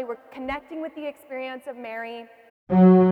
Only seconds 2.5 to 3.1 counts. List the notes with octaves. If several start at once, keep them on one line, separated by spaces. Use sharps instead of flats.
F#3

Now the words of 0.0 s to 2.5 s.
We're connecting with the experience of Mary